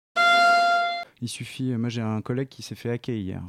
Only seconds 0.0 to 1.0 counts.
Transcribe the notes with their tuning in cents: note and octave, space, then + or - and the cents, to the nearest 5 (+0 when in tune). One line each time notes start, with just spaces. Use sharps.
F5 -10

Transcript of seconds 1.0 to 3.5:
il suffit. Moi, j'ai un collègue qui s'est fait hacker hier.